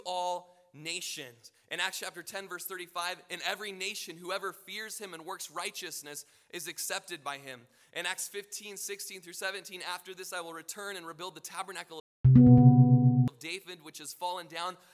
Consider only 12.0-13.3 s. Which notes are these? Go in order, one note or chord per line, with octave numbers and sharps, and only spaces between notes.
C3
B3
B2
C#3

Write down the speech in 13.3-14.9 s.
of David, which has fallen down.